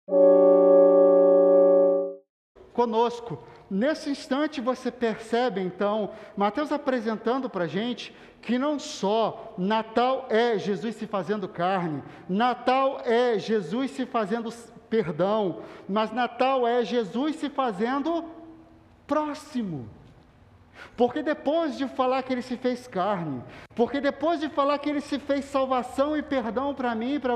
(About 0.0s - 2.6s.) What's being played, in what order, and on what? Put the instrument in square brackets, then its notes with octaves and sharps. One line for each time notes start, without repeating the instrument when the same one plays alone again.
[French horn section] F#3 D4 G4 C#5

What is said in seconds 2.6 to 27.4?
conosco. nesse instante você percebe, então, Mateus apresentando para a gente que não só Natal é Jesus se fazendo carne, Natal é Jesus se fazendo perdão, mas Natal é Jesus se fazendo próximo. Porque depois de falar que ele se fez carne, porque depois de falar que ele se fez salvação e perdão para mim e para